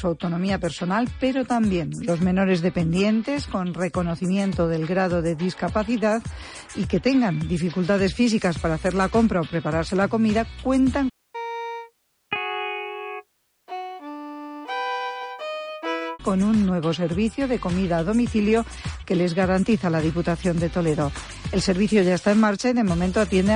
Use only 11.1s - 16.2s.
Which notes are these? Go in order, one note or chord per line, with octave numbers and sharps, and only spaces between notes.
A#4
F#4 G#4
F#4
D4
B4 G5
D#5
E4 B4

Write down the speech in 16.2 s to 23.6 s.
con un nuevo servicio de comida a domicilio que les garantiza la Diputación de Toledo. El servicio ya está en marcha y de momento atiende